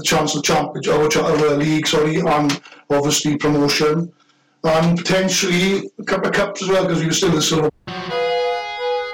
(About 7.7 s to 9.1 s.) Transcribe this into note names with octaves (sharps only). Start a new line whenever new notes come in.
F3 F#3 F#5
G#4 B4 F5
B4 G#5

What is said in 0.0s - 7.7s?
chance of championship, our, league, sorry, and obviously promotion. And potentially a couple of cups as well, because we were still in the silver